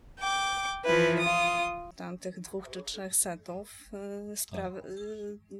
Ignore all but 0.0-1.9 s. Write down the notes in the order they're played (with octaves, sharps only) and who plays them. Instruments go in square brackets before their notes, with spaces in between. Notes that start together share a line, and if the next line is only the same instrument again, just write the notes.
[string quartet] G5 D6
E3 F3 E4 B4
F4 D#6